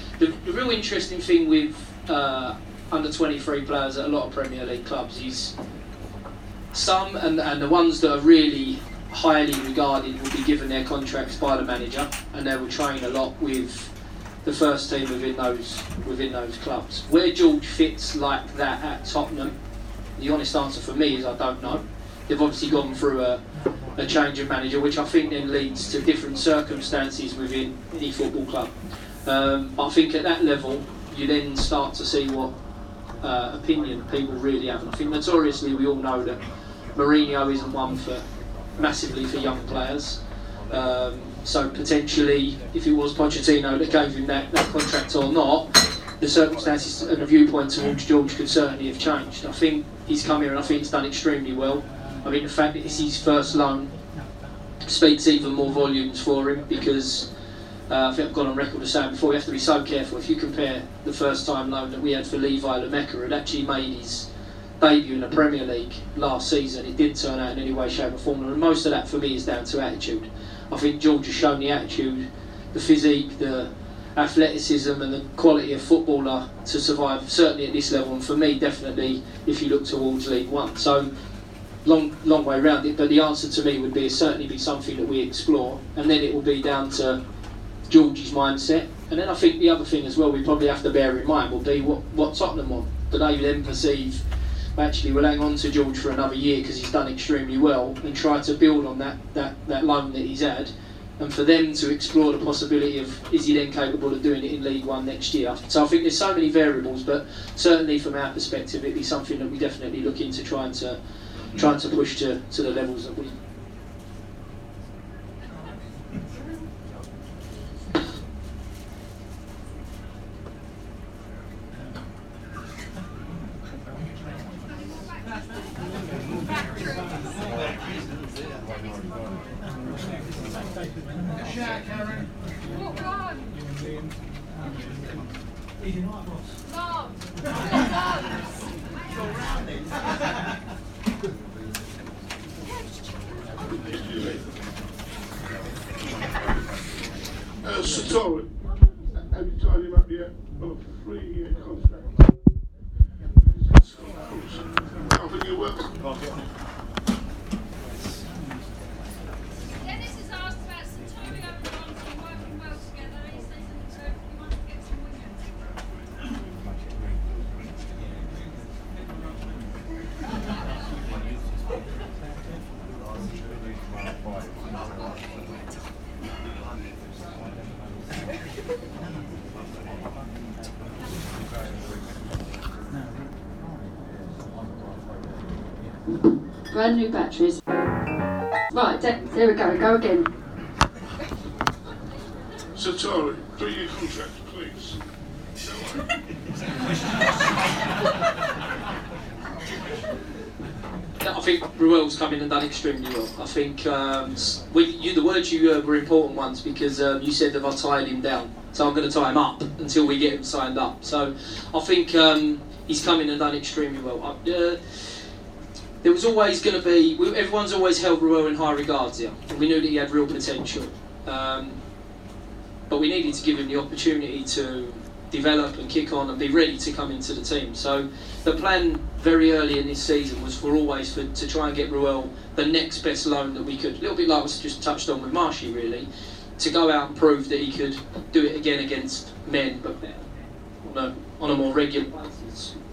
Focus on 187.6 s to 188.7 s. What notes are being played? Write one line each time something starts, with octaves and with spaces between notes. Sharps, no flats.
E3 G#3 C#4 F4 F#4 C5
B1 E2 A2
F1 D#3 D7 E7
F#2 D5
A#4 G5
E5 G#5 A5 A#6 B6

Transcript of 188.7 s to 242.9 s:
Right, there there we go, go again. Sotiriou, three-year contract, please. I think Ruel's come in and done extremely well. I think um, we, you, the words you heard were important ones because um, you said that I tied him down. So I'm going to tie him up until we get him signed up. So I think um, he's come in and done extremely well. I- Uh, there was always going to be, we, everyone's always held Ruel in high regards here, and we knew that he had real potential. Um, but we needed to give him the opportunity to develop and kick on and be ready to come into the team. So the plan very early in this season was for always for, to try and get Ruel the next best loan that we could. A little bit like was just touched on with Marshy, really, to go out and prove that he could do it again against men, but on a, on a more regular basis.